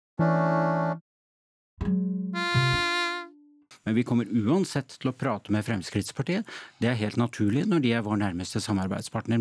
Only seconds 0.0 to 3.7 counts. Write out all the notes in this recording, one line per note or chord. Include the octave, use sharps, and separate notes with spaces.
E3 A3 C#4 D4
F#3 G#3
F4
C3
D4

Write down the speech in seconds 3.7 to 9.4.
Men vi kommer uansett til å prate med Fremskrittspartiet. Det er helt naturlig når de er vår nærmeste samarbeidspartner.